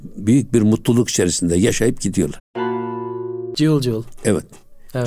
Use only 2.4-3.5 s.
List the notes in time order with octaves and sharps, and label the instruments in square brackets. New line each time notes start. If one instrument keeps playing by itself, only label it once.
[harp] A#2 F#4 F5 F#5 A5 B5